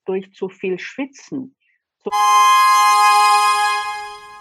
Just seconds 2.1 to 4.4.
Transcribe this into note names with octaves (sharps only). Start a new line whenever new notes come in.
G#4 G#5 C6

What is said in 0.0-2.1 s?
durch zu viel Schwitzen zu